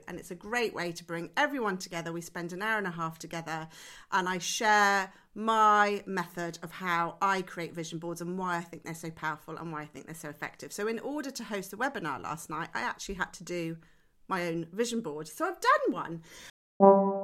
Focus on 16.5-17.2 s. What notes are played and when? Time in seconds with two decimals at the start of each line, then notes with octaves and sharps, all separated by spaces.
16.81 G3